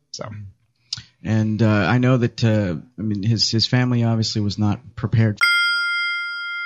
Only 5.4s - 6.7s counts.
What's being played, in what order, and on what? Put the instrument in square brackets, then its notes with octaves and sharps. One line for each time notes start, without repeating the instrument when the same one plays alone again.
[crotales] F6 C7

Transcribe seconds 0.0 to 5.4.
So And uh, I know that uh, I mean his his family obviously was not prepared